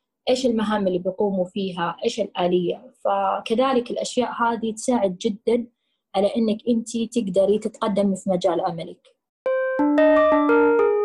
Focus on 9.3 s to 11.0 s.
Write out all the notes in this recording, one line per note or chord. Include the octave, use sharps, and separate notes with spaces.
C5
D4
D#5
D6
D4
A#4
G#4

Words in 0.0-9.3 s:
إيش المهام اللي بيقوموا فيها إيش الآلية. فكذلك الأشياء هذه تساعد جدا على إنك أنت تقدري تتقدمي في مجال عملك.